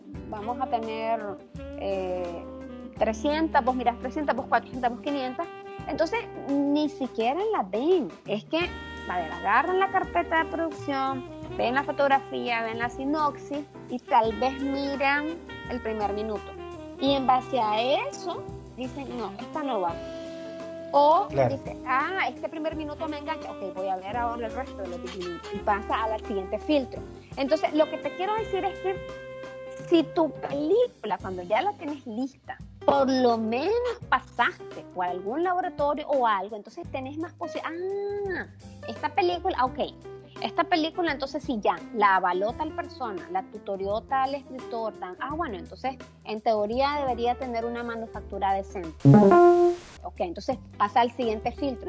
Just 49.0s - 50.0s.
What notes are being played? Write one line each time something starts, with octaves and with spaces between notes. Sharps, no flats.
C#3
G#3
G3
F4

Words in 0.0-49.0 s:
vamos a tener eh, 300, vos miras 300, vos 400, vos 500, entonces ni siquiera las ven, es que, a ver, agarran la carpeta de producción, ven la fotografía, ven la sinopsis y tal vez miran el primer minuto. Y en base a eso dicen, no, esta no va. O dice, ah, este primer minuto me engancha, ok, voy a ver ahora el resto de los minutos y pasa al siguiente filtro. Entonces, lo que te quiero decir es que si tu película, cuando ya la tienes lista, por lo menos pasaste por algún laboratorio o algo, entonces tenés más posibilidades. Ah, esta película, ok, esta película, entonces, si ya la avaló tal persona, la tutorió tal escritor, ah, bueno, entonces, en teoría debería tener una manufactura decente.